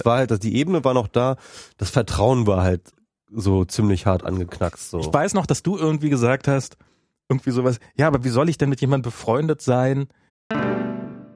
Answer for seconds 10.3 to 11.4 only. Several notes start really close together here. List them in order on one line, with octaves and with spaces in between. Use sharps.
A3 D3 B2 G3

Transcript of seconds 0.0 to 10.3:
es war halt, dass die Ebene war noch da, das Vertrauen war halt so ziemlich hart angeknackst. So. Ich weiß noch, dass du irgendwie gesagt hast, irgendwie sowas, ja, aber wie soll ich denn mit jemandem befreundet sein,